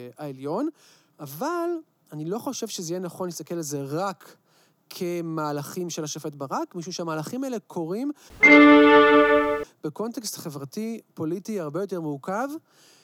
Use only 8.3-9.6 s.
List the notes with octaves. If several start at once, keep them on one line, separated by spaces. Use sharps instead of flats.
D4 A4 C7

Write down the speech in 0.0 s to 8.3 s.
העליון, אבל אני לא חושב שזה יהיה נכון להסתכל על זה רק כמהלכים של השופט ברק, משום שהמהלכים האלה קורים